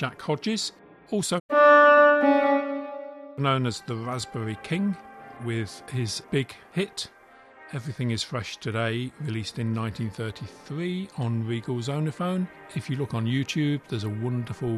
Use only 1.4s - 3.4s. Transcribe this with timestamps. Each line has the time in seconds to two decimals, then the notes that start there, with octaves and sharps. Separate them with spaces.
1.53 D4
2.22 C#4